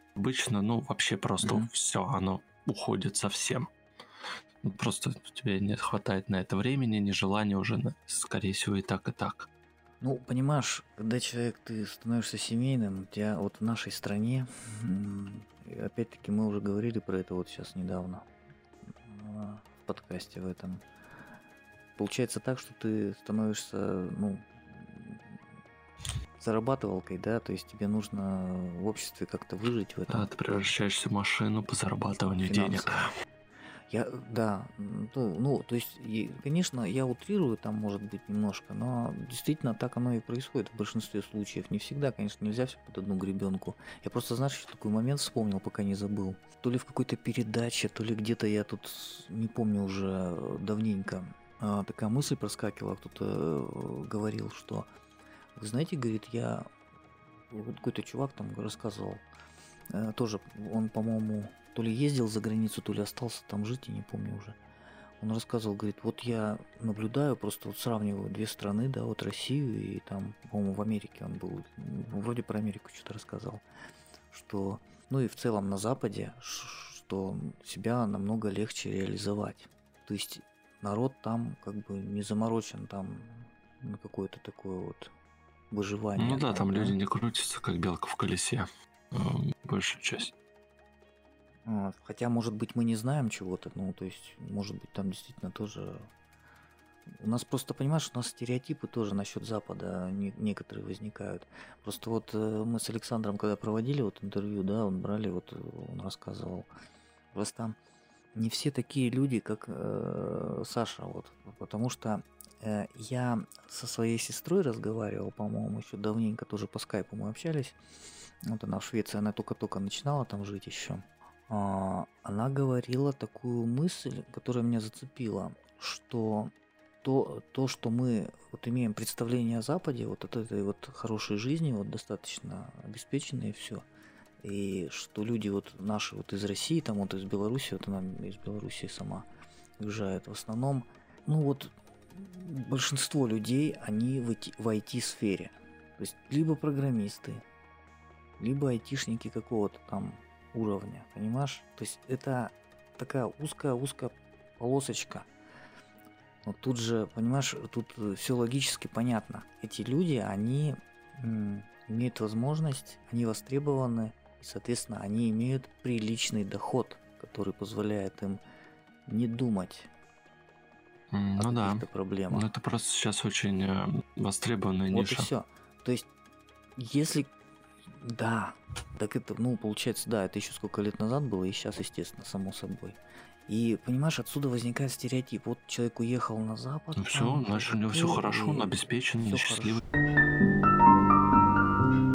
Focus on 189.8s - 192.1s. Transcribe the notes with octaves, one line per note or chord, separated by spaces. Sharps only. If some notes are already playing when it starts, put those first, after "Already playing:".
D3 A#6
A6
G3
E6
A#5
G2 C6
D6
G2 E6
F6
C3